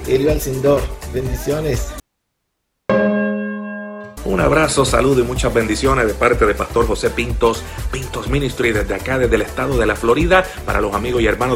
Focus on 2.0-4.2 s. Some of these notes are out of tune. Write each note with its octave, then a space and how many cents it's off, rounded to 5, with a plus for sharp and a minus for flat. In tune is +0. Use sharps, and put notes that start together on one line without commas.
G#3 +0 C5 +45